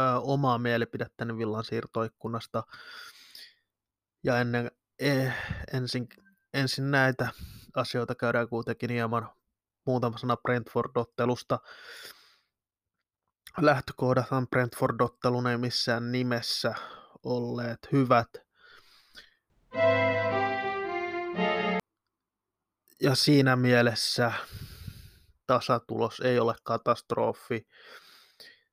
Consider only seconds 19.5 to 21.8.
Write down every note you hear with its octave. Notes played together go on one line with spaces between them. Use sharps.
G#2 C4 B4 C5 E5
G4
F4
F#3 A3 G#4 A4 D#5 F5